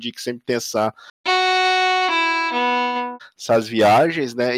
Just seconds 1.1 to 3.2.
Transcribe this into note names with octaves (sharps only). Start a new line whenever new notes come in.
F#4
E4
B3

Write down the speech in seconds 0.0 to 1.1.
Dick sempre tem essa,